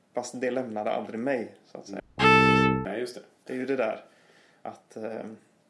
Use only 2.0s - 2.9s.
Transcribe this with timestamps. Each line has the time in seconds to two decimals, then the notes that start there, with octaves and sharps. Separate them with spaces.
2.19 C2 A4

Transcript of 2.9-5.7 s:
Nej, just det. Det är ju det där att